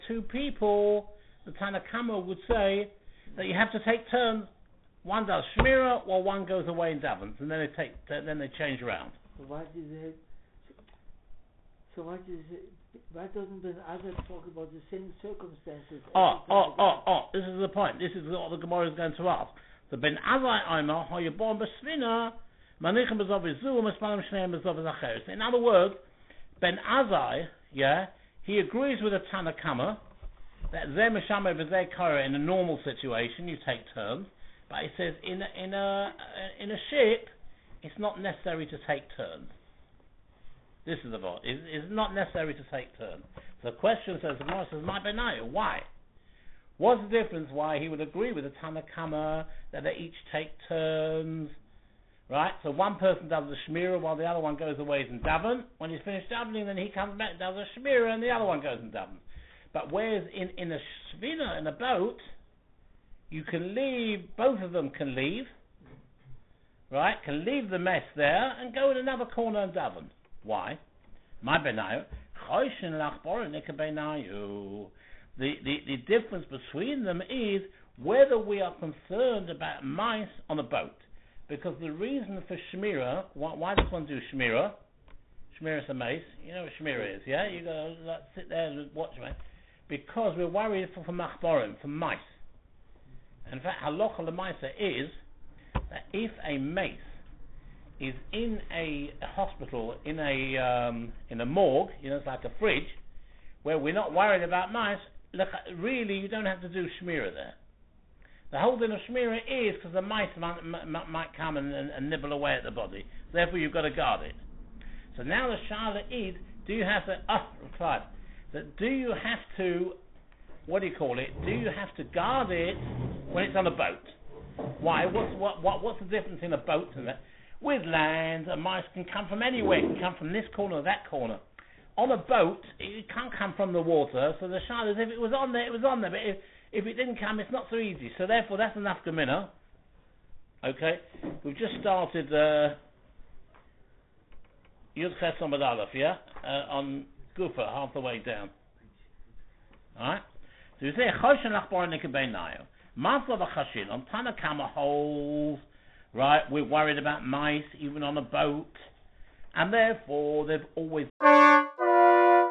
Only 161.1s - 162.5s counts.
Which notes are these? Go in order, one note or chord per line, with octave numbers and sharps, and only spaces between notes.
D4 C#5
F4 B4 D5 F5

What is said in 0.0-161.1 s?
two people, the Tanakama would say that you have to take turns. One does shmira, while one goes away and davens, and then they take, then they change around. So why does it? So why does it? Why doesn't Ben Azar talk about the same circumstances? Oh, oh, oh, oh, oh! This is the point. This is what the Gemara is going to ask. The Ben Azai Aimer, how you're born besvina, manichem bezov izu, mespalim shneim bezov acheres. In other words, Ben Azai, yeah, he agrees with the Tanakama that zeh meshama v'zeh kara in a normal situation you take turns, but he says in a, in a in a ship it's not necessary to take turns. This is the vote. It's, it's not necessary to take turns. The question says, the says, my benayu, why? What's the difference why he would agree with the Tanakama that they each take turns? Right? So one person does the Shmira while the other one goes away and daven. When he's finished davening, then he comes back and does a Shmira and the other one goes and davens. But whereas in, in a Shvina, in a boat, you can leave, both of them can leave, right? Can leave the mess there and go in another corner and daven. Why? My benayu, the, the, the difference between them is whether we are concerned about mice on a boat. Because the reason for Shmira, why, why does one do? Shmira is a mace. You know what Shmira is, yeah? You go like, sit there and watch me. Because we're worried for, for machborim, for mice. In fact, halacha lemaisa is that if a mace is in a hospital, in a um, in a morgue, you know, it's like a fridge, where we're not worried about mice, look, really you don't have to do shmira there. The whole thing of shmira is because the mice might, might, might come and, and, and, nibble away at the body. Therefore you've got to guard it. So now the shala is, do you have to, ah, oh, that do you have to, what do you call it, do you have to guard it when it's on a boat? Why? What's, what, what, what's the difference in a boat and that? With land, a mice can come from anywhere. It can come from this corner or that corner. On a boat, it can't come from the water. So the shah is, if it was on there, it was on there. But if, if it didn't come, it's not so easy. So therefore, that's enough gemina. Okay, we've just started uh, Yud Ches Aleph, yeah, uh, on Gufa, half the way down. All right. So you say Choshen Lachbar Nikabeinayo. Masla v'Chashin on Tanakama holds right? We're worried about mice even on a boat, and therefore there's always